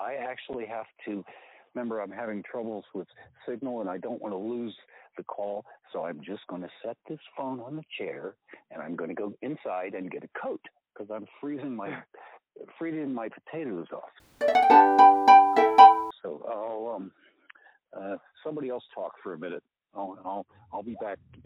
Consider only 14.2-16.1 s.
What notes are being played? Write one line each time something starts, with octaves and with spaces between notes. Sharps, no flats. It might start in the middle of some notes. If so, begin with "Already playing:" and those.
D5
E5
F#5
G5
D4 G4 B4 F#5 A5
G5 B5
G5 B5
E4 A4 E5 G5
G5 B5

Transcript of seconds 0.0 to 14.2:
I actually have to remember I'm having troubles with signal and I don't want to lose the call, so I'm just going to set this phone on the chair and I'm going to go inside and get a coat because I'm freezing my freezing my potatoes off.